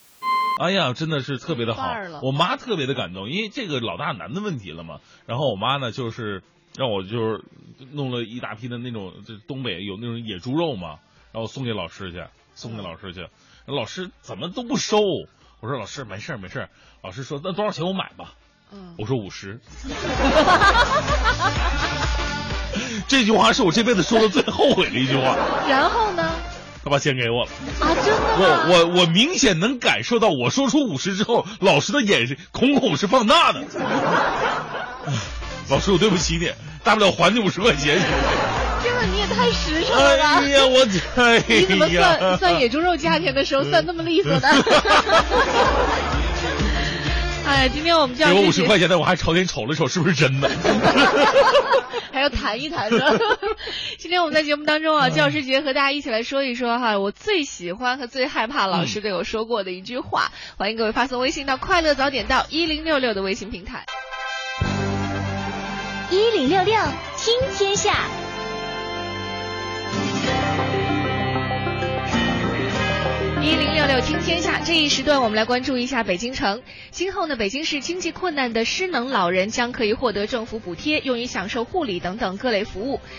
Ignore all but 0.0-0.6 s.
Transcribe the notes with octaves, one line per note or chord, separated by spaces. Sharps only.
C6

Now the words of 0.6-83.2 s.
哎呀，真的是特别的好。我妈特别的感动，因为这个老大难的问题了嘛。然后我妈呢，就是让我就是弄了一大批的那种，这东北有那种野猪肉嘛，然后送给老师去，送给老师去。老师怎么都不收。我说老师没事儿没事儿。老师说那多少钱我买吧。嗯，我说五十。这句话是我这辈子说的最后悔的一句话。然后呢？他把钱给我了啊！真的我我我明显能感受到，我说出五十之后，老师的眼神瞳孔是放大的。老师，我对不起你，大不了还你五十块钱。天哪，你也太实诚了！哎呀，我哎你怎么算算野猪肉价钱的时候算那么利索的？哎，今天我们教给我五十块钱的，我还朝天瞅了瞅，是不是真的？还要谈一谈呢。今天我们在节目当中啊，教师节和大家一起来说一说哈，我最喜欢和最害怕老师对我说过的一句话。欢迎各位发送微信到“快乐早点到一零六六”的微信平台。一零六六听天下。一零六六听天下这一时段，我们来关注一下北京城。今后呢，北京市经济困难的失能老人将可以获得政府补贴，用于享受护理等等各类服务。